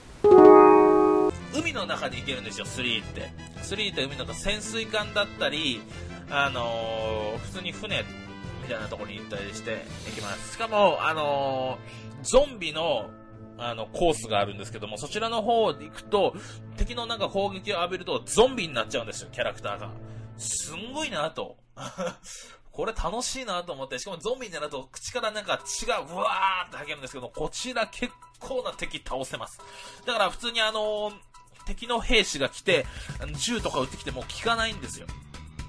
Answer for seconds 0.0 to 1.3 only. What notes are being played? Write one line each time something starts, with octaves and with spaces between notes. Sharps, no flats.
G#4
F#4
D#4
G#4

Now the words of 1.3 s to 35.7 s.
海の中に行けるんですよ、3って。3って海の中、潜水艦だったり、あのー、普通に船みたいなところに行ったりして行きます。しかも、あのー、ゾンビの、あの、コースがあるんですけども、そちらの方で行くと、敵のなんか攻撃を浴びるとゾンビになっちゃうんですよ、キャラクターが。すんごいなとこれ楽しいなと思って、しかもゾンビになると口からなんか血がブワーって吐けるんですけど、こちら結構な敵倒せます。だから普通にあのー、敵の兵士が来て、銃とか撃ってきても効かないんですよ。